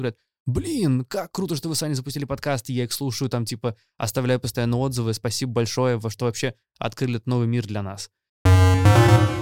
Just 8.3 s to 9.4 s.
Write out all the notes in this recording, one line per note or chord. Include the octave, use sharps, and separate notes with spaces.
F#2
G#2
A#2
G#2